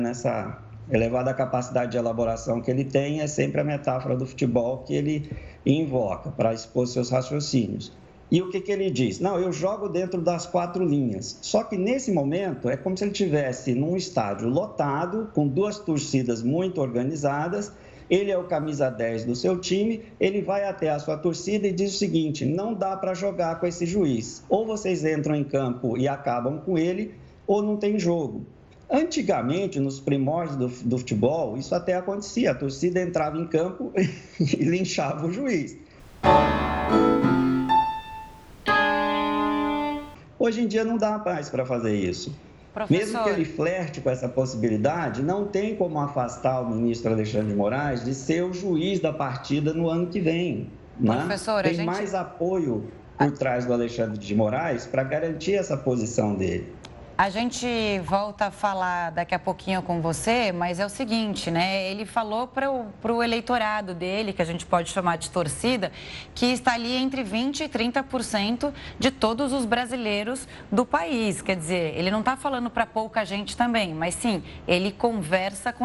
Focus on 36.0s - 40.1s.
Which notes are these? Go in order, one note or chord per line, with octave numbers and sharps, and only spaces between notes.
E1 D2 D#4 C#5 D5 A5
C#3 A3 B3 E4
C3 F3
A5
G#3 D4 G#4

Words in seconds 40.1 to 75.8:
Hoje em dia não dá mais para fazer isso. Professor... Mesmo que ele flerte com essa possibilidade, não tem como afastar o ministro Alexandre de Moraes de ser o juiz da partida no ano que vem. Né? Professor, tem gente... mais apoio por trás do Alexandre de Moraes para garantir essa posição dele. A gente volta a falar daqui a pouquinho com você, mas é o seguinte, né? Ele falou para o eleitorado dele, que a gente pode chamar de torcida, que está ali entre 20% e 30% de todos os brasileiros do país. Quer dizer, ele não está falando para pouca gente também, mas sim, ele conversa com